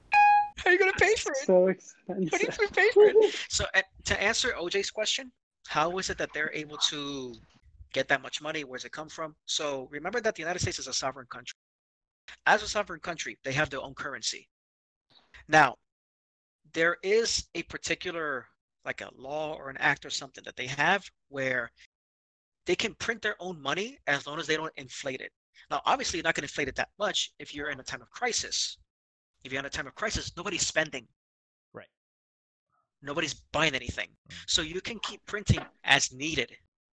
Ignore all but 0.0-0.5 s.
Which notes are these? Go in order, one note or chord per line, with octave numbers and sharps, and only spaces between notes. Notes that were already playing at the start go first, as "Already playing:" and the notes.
G#5